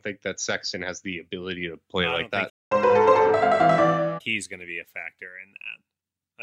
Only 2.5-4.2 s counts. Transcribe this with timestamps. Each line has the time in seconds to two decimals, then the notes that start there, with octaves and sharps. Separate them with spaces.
2.71 G#2 C5
2.83 B4
2.90 G#2
2.95 A4
3.07 G#1 C5
3.16 A4
3.25 G#1
3.34 E5
3.42 G#1 F5
3.51 E5
3.60 E3 F5
3.69 E5
3.78 E3 D5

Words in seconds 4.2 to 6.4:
he's going to be a factor in that.